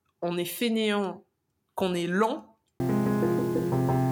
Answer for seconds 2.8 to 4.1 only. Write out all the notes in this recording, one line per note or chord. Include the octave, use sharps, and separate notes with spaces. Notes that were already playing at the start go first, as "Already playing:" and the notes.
Already playing: C3 F3
G#3
G#3
F3
F3
F3
C3
C3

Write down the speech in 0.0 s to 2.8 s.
on est fainéant qu'on est lent